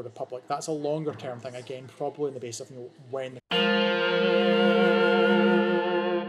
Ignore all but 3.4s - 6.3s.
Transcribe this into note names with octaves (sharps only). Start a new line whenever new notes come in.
F3 G#3 A#4